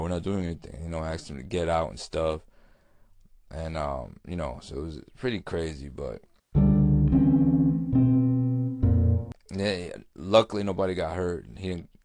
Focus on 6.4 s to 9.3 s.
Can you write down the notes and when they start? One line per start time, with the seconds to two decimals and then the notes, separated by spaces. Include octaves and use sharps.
6.55 C#2 D3 G3
7.12 D2 E3 C4 C#4
7.93 B2 C4
8.83 F2 A#2